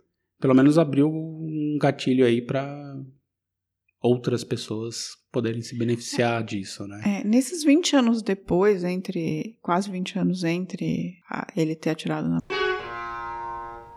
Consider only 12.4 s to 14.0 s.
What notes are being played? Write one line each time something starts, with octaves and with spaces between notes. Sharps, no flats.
F#4 G#4
A#2